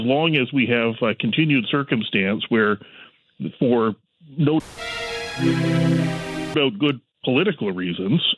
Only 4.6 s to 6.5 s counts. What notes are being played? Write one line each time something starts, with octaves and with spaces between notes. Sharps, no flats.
A#4 E5 F5
G#5
C3 E3 C4 E4
D#4 G4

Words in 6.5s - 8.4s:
doubt good political reasons,